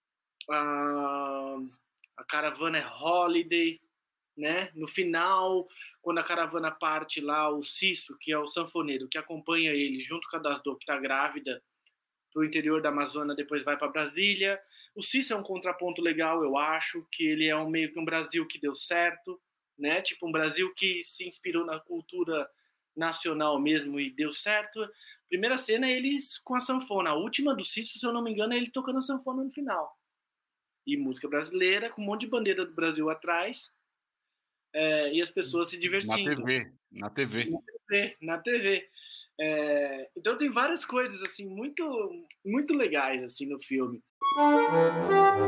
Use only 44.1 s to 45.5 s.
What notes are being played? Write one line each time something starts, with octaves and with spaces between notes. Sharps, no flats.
C#6
D4
A#4
E3
F2
G4
G#2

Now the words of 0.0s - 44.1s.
A, a caravana é holiday, né? No final, quando a caravana parte lá, o Cisso, que é o sanfoneiro que acompanha ele, junto com a Dasdo, que está grávida, para o interior da Amazônia, depois vai para Brasília. O Cisso é um contraponto legal, eu acho, que ele é um meio que um Brasil que deu certo, né? Tipo um Brasil que se inspirou na cultura nacional mesmo e deu certo. Primeira cena é eles com a sanfona. A última do Cisso, se eu não me engano, é ele tocando a sanfona no final. E música brasileira, com um monte de bandeira do Brasil atrás é, e as pessoas se divertindo. Na TV, na TV. Na TV, na TV. É, então tem várias coisas assim muito muito legais assim no filme.